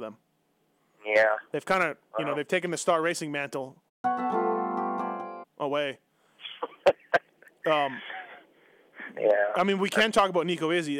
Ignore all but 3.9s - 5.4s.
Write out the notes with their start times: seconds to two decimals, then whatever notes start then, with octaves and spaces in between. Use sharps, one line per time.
4.04 B3 C#5 F#5 C#6
4.17 B3 E5 A5
4.30 G3 A3 F4
4.77 G4
4.98 C5 D5 G#5
5.20 G5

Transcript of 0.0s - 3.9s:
them. Yeah. They've kind of, you know, they've taken the Star Racing mantle